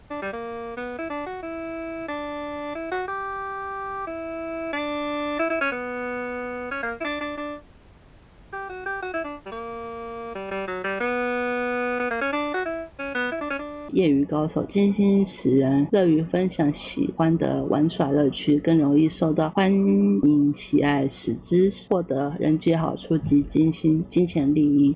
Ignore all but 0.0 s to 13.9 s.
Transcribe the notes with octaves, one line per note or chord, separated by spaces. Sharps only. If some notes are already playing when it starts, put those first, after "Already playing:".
D4
G3
A#3
B3
E4
D4
F#4
E4
D4
E4
F#4
G4
E4
D4
E4
E4
C#4
B3
C#4
A#3
E4
D4
D4
D4
G4
F#4
G4
F#4
E4
D4
G3
A#3
G3
G3
F#3
G3
B3
B3
A#3
C#4
D4
F#4
E4
C#4
B3
E4
D4
C#4
D4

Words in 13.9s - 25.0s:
业余高手，金星使人乐于分享喜欢的玩耍乐趣，更容易受到欢迎喜爱，使之获得人际好处及金星金钱利益。